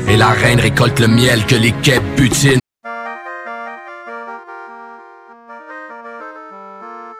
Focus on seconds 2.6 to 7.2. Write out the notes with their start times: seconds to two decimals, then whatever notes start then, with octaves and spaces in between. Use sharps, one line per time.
2.85 A#3 D5 F5
3.05 D#5 G5
3.15 F4
3.25 C5 D#5
3.46 A#3 D5 F5
3.66 D#5 G5
3.76 F4
3.87 D5 F5
4.07 A#3 A#4 D5
4.26 G4 A#4
4.37 F4
4.47 G4 A#4
4.68 A#3
4.98 F4
5.28 A#3
5.49 A#4 D5
5.60 D#4
5.69 C5 D#5
5.89 A#3 A#4 D5
6.04 A#4 D5
6.20 D#4 A4 C5
6.35 A4
6.51 G3
6.81 A#3 F4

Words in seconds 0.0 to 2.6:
Et la reine récolte le miel que les quais butinent.